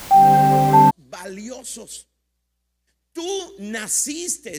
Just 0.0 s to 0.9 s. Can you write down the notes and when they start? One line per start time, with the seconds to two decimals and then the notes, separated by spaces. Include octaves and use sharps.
0.10 D3 G3 C4 G4 C5 G5
0.73 A5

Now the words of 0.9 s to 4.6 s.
valiosos. Tú naciste